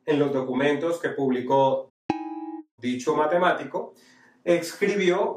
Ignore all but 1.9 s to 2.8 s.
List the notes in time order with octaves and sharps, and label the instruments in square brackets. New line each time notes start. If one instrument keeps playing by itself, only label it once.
[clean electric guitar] D#4 E4 G5 G#5